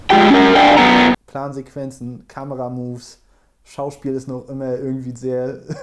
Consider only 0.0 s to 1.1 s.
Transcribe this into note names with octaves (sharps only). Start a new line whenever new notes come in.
G#3 F4 G4 G5
C#4 A#4
D4 D5 F5 G5 G#5
F#2 B3 F#5 A#5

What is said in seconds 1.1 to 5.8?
Plansequenzen, Kameramoves, Schauspiel ist noch immer irgendwie sehr